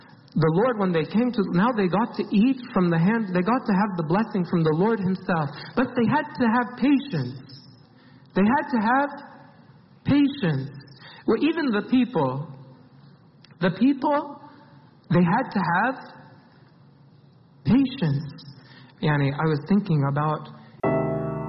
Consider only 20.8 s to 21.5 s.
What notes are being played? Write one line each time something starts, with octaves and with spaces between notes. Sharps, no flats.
D2 C3 D#3 E5